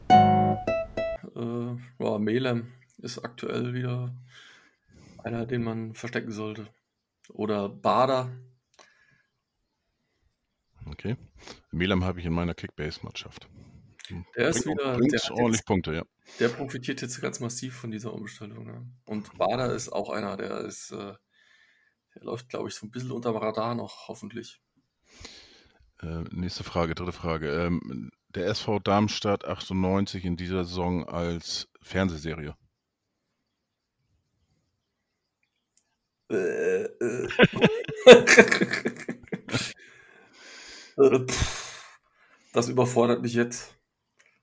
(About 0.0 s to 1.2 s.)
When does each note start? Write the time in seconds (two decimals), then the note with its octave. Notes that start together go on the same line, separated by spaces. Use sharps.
0.10 G#2 D#3 F#3 F#5
0.67 E5
0.97 E5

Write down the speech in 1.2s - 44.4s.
äh, ja, Melem ist aktuell wieder einer, den man verstecken sollte. Oder Bader. Okay. Melam habe ich in meiner Kickbase-Mannschaft. Der ist Bringt, wieder, bringt ordentlich jetzt, Punkte, ja. der profitiert jetzt ganz massiv von dieser Umstellung. Ne? Und Bader ist auch einer, der ist, äh, der läuft, glaube ich, so ein bisschen unterm Radar noch, hoffentlich. Äh, nächste Frage, dritte Frage. Ähm, der SV Darmstadt 98 in dieser Saison als Fernsehserie. Äh, äh. Das überfordert mich jetzt.